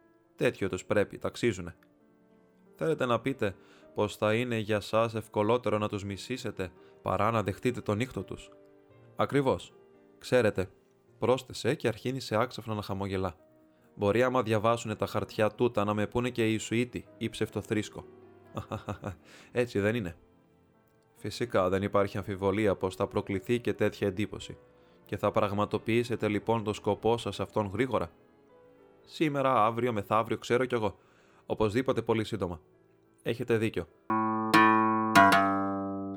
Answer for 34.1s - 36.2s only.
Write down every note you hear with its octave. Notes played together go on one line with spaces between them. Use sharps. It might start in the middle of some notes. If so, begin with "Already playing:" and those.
Already playing: A2
A2
G2
G2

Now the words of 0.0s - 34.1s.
Τέτοιο του πρέπει, ταξίζουνε. Θέλετε να πείτε πως θα είναι για σας ευκολότερο να τους μισήσετε παρά να δεχτείτε τον ήχτο τους; Ακριβώς. Ξέρετε, πρόσθεσε και αρχίνησε άξαφνα να χαμογελά. Μπορεί άμα διαβάσουν τα χαρτιά τούτα να με πούνε και οι Ιησουήτη ή ψευτοθρίσκο. Έτσι δεν είναι. Φυσικά δεν υπάρχει αμφιβολία πως θα προκληθεί και τέτοια εντύπωση. Και θα πραγματοποιήσετε λοιπόν το σκοπό σας αυτόν γρήγορα. Σήμερα, αύριο, μεθαύριο, ξέρω κι εγώ. Οπωσδήποτε πολύ σύντομα. Έχετε δίκιο.